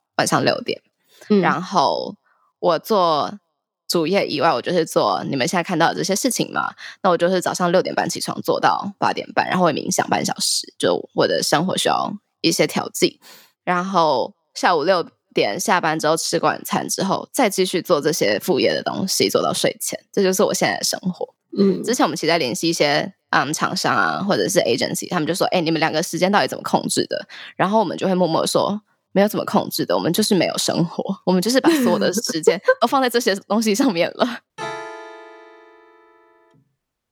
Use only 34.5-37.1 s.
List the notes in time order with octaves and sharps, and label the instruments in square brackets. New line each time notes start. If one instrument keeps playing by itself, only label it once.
[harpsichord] E4 F4 G#4 A4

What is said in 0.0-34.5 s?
晚上六点，嗯然后。我做主业以外，我就是做你们现在看到的这些事情嘛。那我就是早上六点半起床，做到八点半，然后会冥想半小时。就我的生活需要一些调剂，然后下午六点下班之后吃晚餐之后，再继续做这些副业的东西，做到睡前。这就是我现在的生活。嗯，之前我们其实在联系一些嗯厂商啊，或者是 agency，他们就说：“哎，你们两个时间到底怎么控制的？”然后我们就会默默说。没有怎么控制的，我们就是没有生活，我们就是把所有的时间 都放在这些东西上面了。